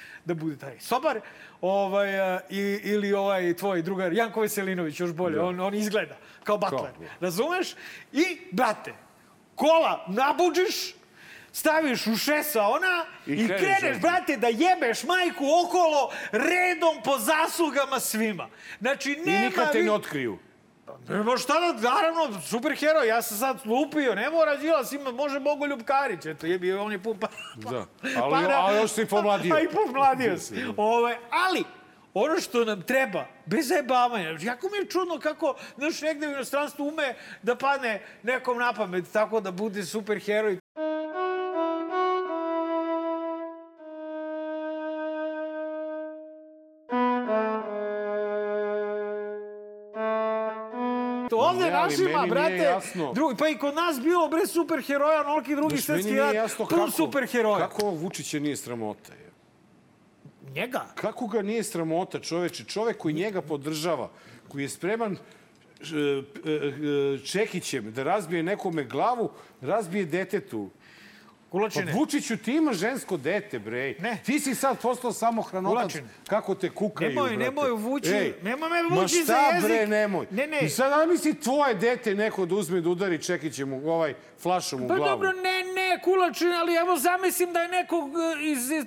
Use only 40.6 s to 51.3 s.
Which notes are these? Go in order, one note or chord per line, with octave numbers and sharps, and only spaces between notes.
D#4
F#4
E4
F#4
E4
D#4
B3
A3
G#3
A3
B3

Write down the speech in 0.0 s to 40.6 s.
da bude taj sobar, ovaj, a, i, ili ovaj tvoj drugar Janko Veselinović, još bolje, Da. on, on izgleda kao butler, Kao, da. razumeš? I, brate, kola nabuđiš, staviš u šesa ona I i, kreneš kreneš, brate, da jebeš majku okolo redom po zaslugama svima. Znači, I nema... nikad te ne otkriju. Nema šta da, naravno, superheroj, ja sam sad lupio, ne mora Đilas, ima, može Bogoljub Karić, eto, jebi, on je pun pa... Da. Ali, ali još si pomladio. A i pomladio si. Ove, ali, ono što nam treba, bez zajebavanja, jako mi je čudno kako, znaš, negde u inostranstvu ume da padne nekom na pamet, tako da bude superheroj.